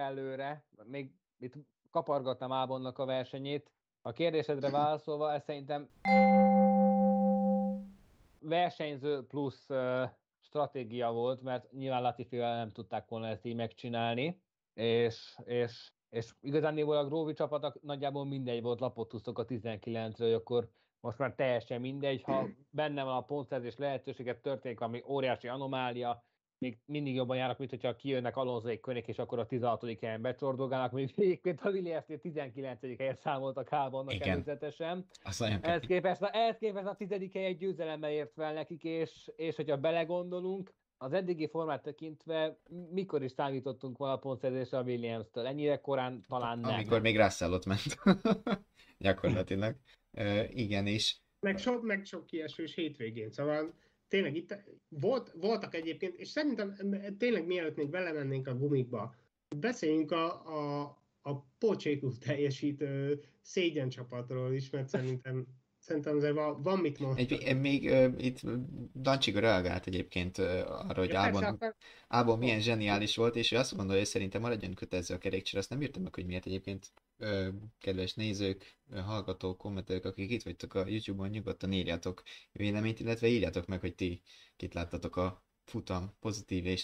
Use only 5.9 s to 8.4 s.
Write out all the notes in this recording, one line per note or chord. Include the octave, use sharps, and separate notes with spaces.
G3 C5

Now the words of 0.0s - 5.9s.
előre, még itt kapargatnám Ábonnak a versenyét. A kérdésedre válaszolva, ez szerintem